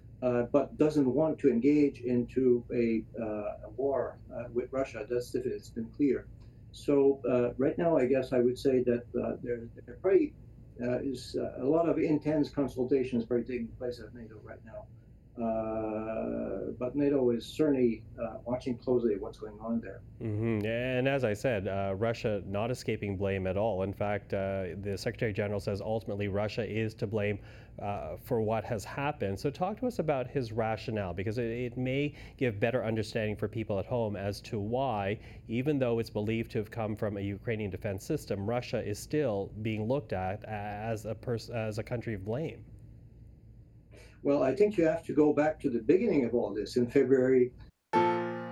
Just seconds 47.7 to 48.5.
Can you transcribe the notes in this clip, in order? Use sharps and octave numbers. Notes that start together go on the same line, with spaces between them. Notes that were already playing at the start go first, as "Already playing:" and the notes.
A#2 F3 A4